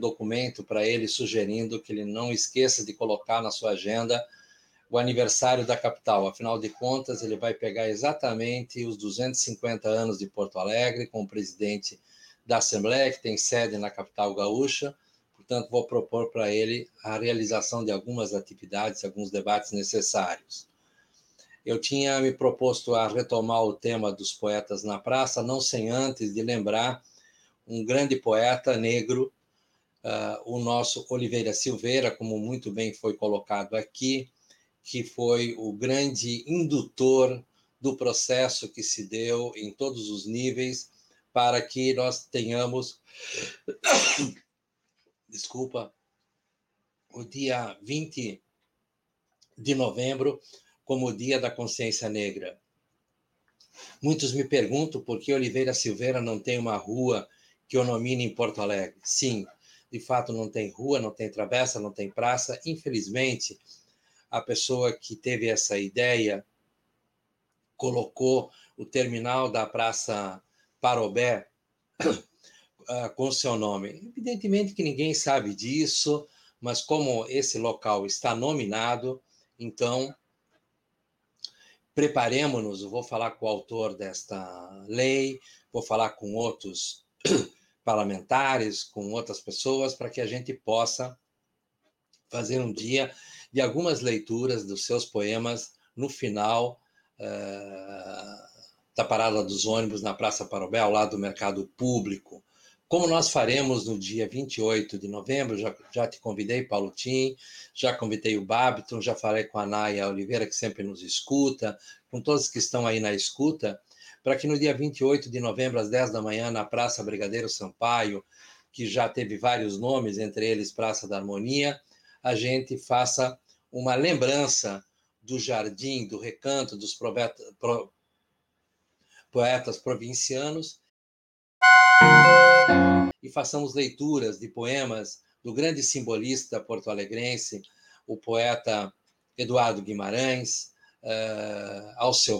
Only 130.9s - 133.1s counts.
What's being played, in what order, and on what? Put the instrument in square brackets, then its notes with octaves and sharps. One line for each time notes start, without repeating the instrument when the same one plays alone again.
[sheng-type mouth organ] F#5 C6 F#6
[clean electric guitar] D2 F3 A#4
C5
F#2 C#4 F4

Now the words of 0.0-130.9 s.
documento para ele sugerindo que ele não esqueça de colocar na sua agenda o aniversário da capital. Afinal de contas, ele vai pegar exatamente os 250 anos de Porto Alegre com o presidente da Assembleia, que tem sede na capital gaúcha. Portanto, vou propor para ele a realização de algumas atividades, alguns debates necessários. Eu tinha me proposto a retomar o tema dos poetas na praça, não sem antes de lembrar um grande poeta negro, uh, o nosso Oliveira Silveira, como muito bem foi colocado aqui, que foi o grande indutor do processo que se deu em todos os níveis para que nós tenhamos, desculpa, o dia 20 de novembro como o Dia da Consciência Negra. Muitos me perguntam por que Oliveira Silveira não tem uma rua que o nomine em Porto Alegre. Sim, de fato não tem rua, não tem travessa, não tem praça. Infelizmente, a pessoa que teve essa ideia colocou o terminal da Praça Parobé uh, com seu nome. Evidentemente que ninguém sabe disso, mas como esse local está nominado, então preparemos-nos. Vou falar com o autor desta lei, vou falar com outros parlamentares, com outras pessoas, para que a gente possa fazer um dia de algumas leituras dos seus poemas no final uh, da parada dos ônibus na Praça Parobé, ao lado do mercado público. Como nós faremos no dia 28 de novembro, já, já te convidei, Paulo Tim, já convidei o Babiton, já falei com a Naya Oliveira, que sempre nos escuta, com todos que estão aí na escuta, para que no dia 28 de novembro, às 10 da manhã, na Praça Brigadeiro Sampaio, que já teve vários nomes, entre eles Praça da Harmonia, a gente faça uma lembrança do jardim, do recanto dos poetas provincianos